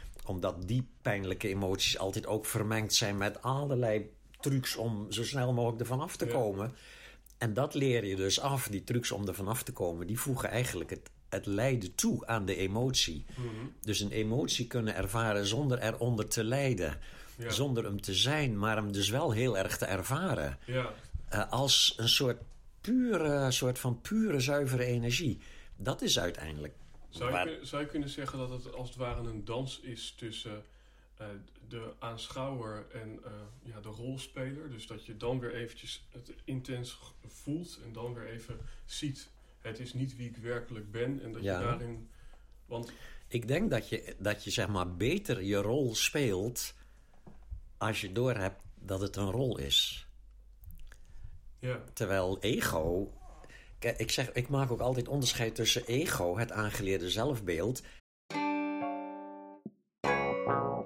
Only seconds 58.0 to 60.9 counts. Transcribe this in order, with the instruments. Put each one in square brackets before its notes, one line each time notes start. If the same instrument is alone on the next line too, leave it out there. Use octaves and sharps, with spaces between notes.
[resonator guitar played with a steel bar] G3 D4
[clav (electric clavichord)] C#5 F5
[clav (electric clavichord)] C#2 G#5 [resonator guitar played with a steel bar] F#2 B4 C#5
[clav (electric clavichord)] A#1 C#3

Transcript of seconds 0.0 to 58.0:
omdat die pijnlijke emoties altijd ook vermengd zijn met allerlei trucs om zo snel mogelijk ervan af te Ja. komen. En dat leer je dus af, die trucs om ervan af te komen, die voegen eigenlijk het, het lijden toe aan de emotie. Mhm. Dus een emotie kunnen ervaren zonder eronder te lijden. Ja. Zonder hem te zijn, maar hem dus wel heel erg te ervaren. Ja, Eh, als een soort pure, soort van pure zuivere energie. Dat is uiteindelijk. Zou je, waar- kun- zou je kunnen zeggen dat het als het ware een dans is tussen eh, de aanschouwer en eh, ja, de rolspeler? Dus dat je dan weer eventjes het intens voelt en dan weer even ziet. Het is niet wie ik werkelijk ben en dat Ja. je daarin... Want Ik denk dat je, dat je zeg maar beter je rol speelt als je doorhebt dat het een rol is. ja, Terwijl ego. Kijk, ik, zeg, ik maak ook altijd onderscheid tussen ego, het aangeleerde zelfbeeld,